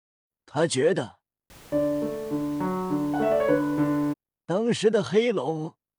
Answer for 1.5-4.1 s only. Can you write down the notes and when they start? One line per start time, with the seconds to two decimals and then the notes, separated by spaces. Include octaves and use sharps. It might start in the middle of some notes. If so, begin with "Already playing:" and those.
1.72 D3 D5
2.02 A3
2.31 D3
2.60 F#3
2.90 D3
3.14 F#5
3.20 A3 E5
3.31 D5
3.40 C#5
3.48 D3 B4
3.78 D3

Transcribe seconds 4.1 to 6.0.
当时的黑龙